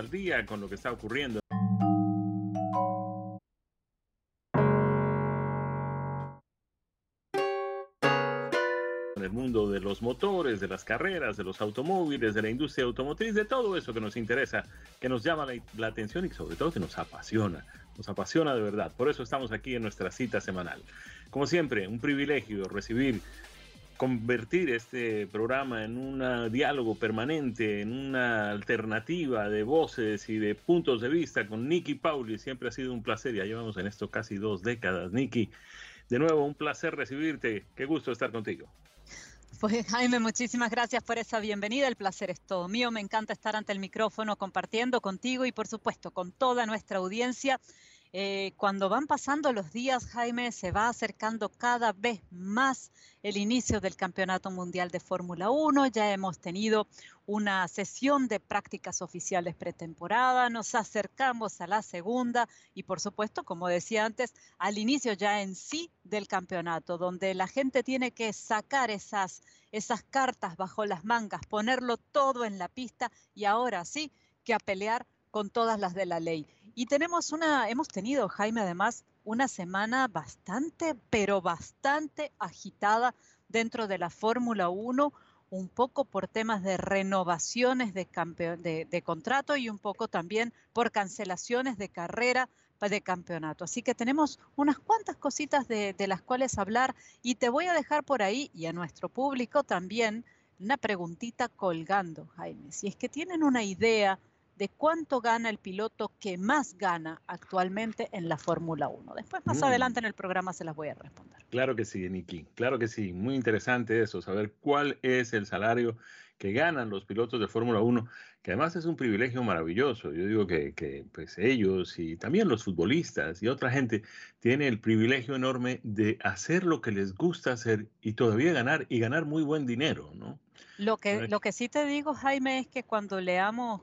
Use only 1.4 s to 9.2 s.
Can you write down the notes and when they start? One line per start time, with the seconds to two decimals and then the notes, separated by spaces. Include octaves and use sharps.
1.51 A2 F#3 G3 C6
1.80 D#4 F5 G5
2.55 E5 F#5
2.73 C#5 F#5 B5 C6
4.54 F#1 G#3
7.34 G4 C#5
8.02 C#3 B3 G#4 A#4 C#5
8.52 F4 B4 D5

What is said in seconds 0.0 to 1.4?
al día con lo que está ocurriendo